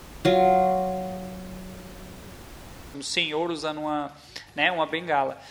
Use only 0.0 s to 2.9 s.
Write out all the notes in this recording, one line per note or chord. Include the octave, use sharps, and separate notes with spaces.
F#3 F4